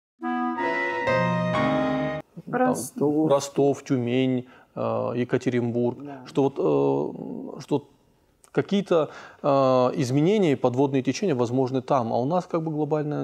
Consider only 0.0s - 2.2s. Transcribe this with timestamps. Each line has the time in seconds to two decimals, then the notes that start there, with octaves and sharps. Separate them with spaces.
0.21 B3 E4
0.57 C#4 F4 B4 E5 A#5
1.07 B2 F3 C5 D#5
1.53 D2 D#3 G#3 C4 C#6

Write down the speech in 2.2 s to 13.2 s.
Ростов. Ростов, Тюмень, Э, Екатеринбург, да. что вот э, что какие-то э, изменения и подводные течения возможны там, а у нас как бы глобально